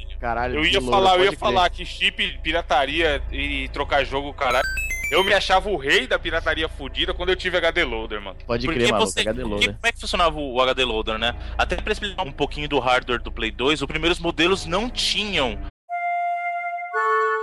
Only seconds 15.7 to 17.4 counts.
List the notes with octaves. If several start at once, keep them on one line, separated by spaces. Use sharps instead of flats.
F5
A4 C#6 F#6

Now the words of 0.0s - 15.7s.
caralho. Eu ia falar, eu ia falar que chip, pirataria e trocar jogo, caralho. Eu me achava o rei da pirataria fudida quando eu tive HD Loader, mano. Pode Porque crer, maluco. você, HD porque loader. como é que funcionava o HD Loader, né? Até pra explicar um pouquinho do hardware do Play 2, os primeiros modelos não tinham